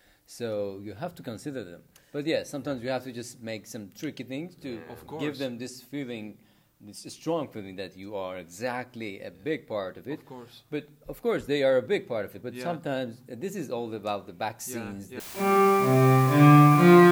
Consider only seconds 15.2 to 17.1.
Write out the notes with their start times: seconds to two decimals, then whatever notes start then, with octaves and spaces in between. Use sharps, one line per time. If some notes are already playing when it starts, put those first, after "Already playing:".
15.36 G3
15.82 C3
16.29 D3
16.77 F3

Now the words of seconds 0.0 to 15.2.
So you have to consider them. But yeah, sometimes you have to just make some tricky things to Yeah. Of give them this feeling, this strong feeling that you are exactly a big part of it. Of course, But of course, they are a big part of it. But Yeah. sometimes this is all about the back scenes yeah.